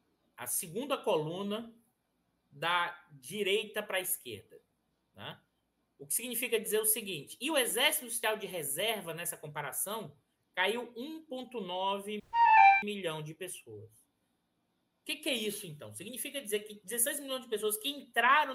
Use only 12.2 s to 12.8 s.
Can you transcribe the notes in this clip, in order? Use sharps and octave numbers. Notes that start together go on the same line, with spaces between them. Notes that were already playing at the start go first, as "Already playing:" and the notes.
A#5
A5
G5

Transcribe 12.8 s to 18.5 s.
milhão de pessoas. O que, que, é isso, então? Significa dizer que 16 milhões de pessoas que entraram